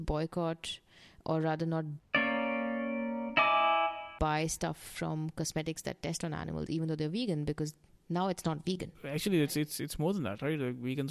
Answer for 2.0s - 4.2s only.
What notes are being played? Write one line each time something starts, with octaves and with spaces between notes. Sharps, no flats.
A#3 C#4 D5
E4 D#5 G#5 D6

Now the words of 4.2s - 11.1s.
buy stuff from cosmetics that test on animals, even though they're vegan, because now it's not vegan. Actually, it's it's it's more than that, right? Like vegans